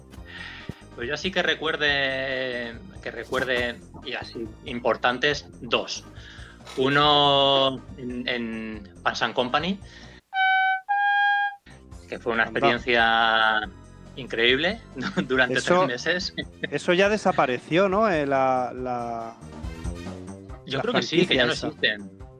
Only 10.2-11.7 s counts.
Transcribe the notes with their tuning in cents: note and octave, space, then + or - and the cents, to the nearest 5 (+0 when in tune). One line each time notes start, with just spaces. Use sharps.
F#5 +45
G#5 -40